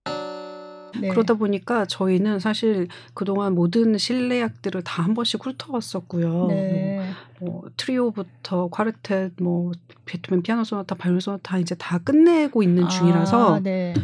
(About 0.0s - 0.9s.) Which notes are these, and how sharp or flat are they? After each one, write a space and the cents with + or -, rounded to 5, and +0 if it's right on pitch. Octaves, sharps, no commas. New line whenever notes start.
F#3 +0 D4 +0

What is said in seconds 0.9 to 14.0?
네. 그러다 보니 까 저희는 사실 그동안 모든 실내악들을 다 한 번씩 훑어왔었고요. 네. 뭐 트리오부터 콰르텟, 뭐 베토벤 피아노 소나타, 바이올린 소나타 이제 다 끝내고 있는 중이라서 아, 네.